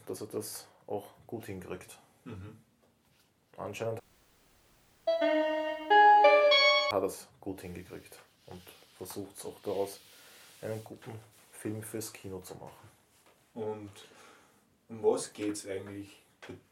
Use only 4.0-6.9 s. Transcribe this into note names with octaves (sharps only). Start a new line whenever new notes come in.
E5
D#4
G#4
D5
C#6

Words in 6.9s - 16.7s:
hat er es gut hingekriegt und versucht es auch daraus einen guten Film fürs Kino zu machen. Und um was geht es eigentlich